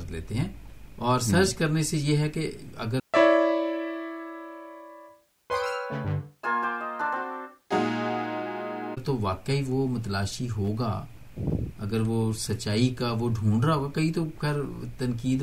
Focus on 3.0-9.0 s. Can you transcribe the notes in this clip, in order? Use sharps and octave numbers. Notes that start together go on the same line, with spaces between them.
E4 C#5 D5 E5
B4 C#5 G5 C6 D#6 D7
E6 F6
C#3 A3
G2 D3
A#3 F4 G#5 E6
C5 G5 D6
D#5
D4 A4 D6
C4 F#4
A#2 G#3 D#4 F#4 G#4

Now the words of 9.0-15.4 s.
تو واقعی وہ متلاشی ہوگا اگر وہ سچائی کا وہ ڈھونڈ رہا ہوگا کئی تو خیر تنقید